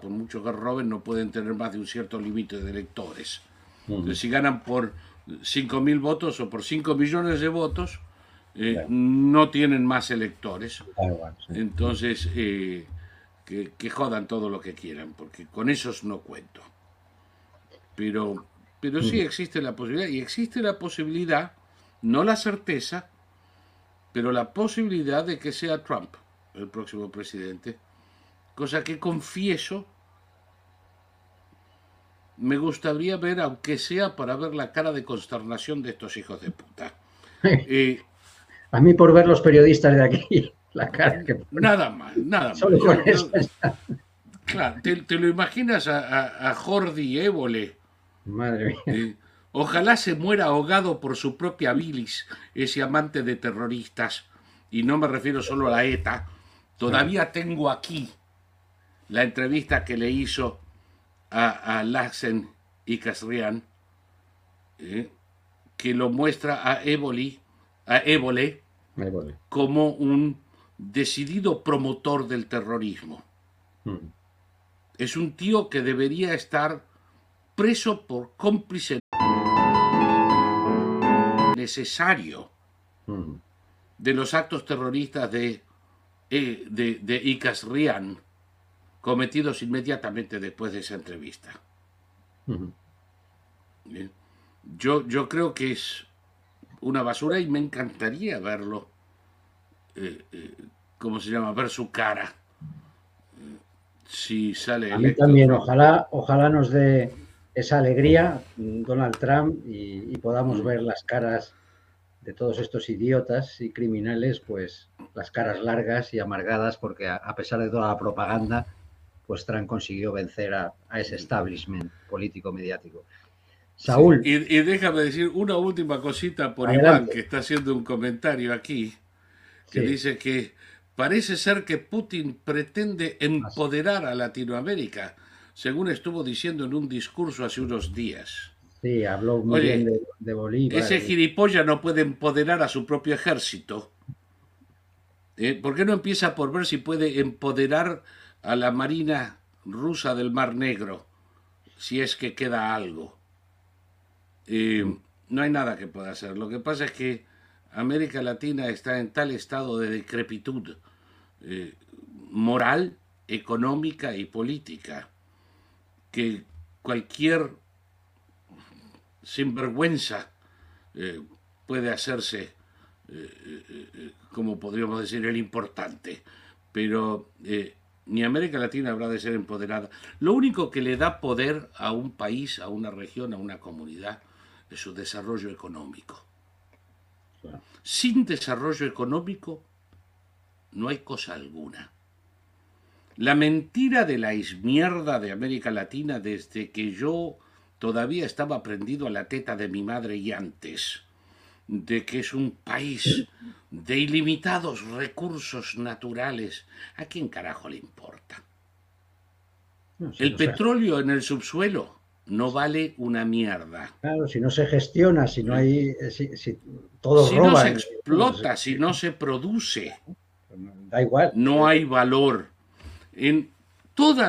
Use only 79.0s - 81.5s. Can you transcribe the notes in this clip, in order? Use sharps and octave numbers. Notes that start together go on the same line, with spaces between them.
A5
G#2 E3 A3 B5
B5
F#2 C#3 G#3 B3 A5
B5
A2 E3 G#3 A5
G#5
A5
G#2 E3 G#3 B3 B5
B2 F#3 A3
A2 G#3 B3 A5
C#3 E3 G#3 B5